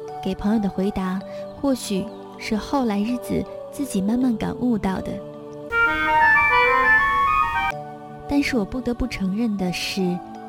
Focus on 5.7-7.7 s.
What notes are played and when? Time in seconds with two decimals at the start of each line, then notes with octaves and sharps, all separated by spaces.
5.72 A#4
5.87 D#4
6.07 A#5
6.21 A5
6.36 D6
6.51 B4
6.66 C4
6.83 A5
6.99 C#6
7.27 D#6
7.42 A#5
7.55 G5